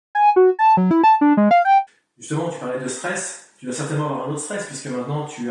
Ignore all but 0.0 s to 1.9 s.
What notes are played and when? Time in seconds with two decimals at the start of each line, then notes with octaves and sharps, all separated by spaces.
0.15 G#5
0.36 F#4
0.59 A5
0.77 F#3
0.91 E4
1.04 A5
1.21 D4
1.37 G#3
1.51 F5
1.65 G5